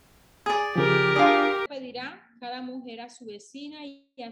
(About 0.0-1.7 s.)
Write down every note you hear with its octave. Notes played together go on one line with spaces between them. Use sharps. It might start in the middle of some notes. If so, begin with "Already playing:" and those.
G#4 D5 G#5
C#3 F3 G4 A#4
D4 F4 G#4 D5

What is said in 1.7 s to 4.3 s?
pedirá cada mujer a su vecina y a